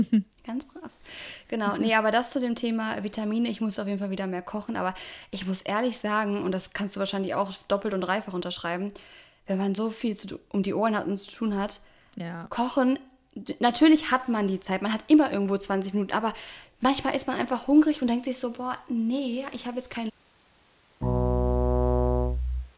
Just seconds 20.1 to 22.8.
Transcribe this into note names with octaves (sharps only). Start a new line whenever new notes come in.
B1 B2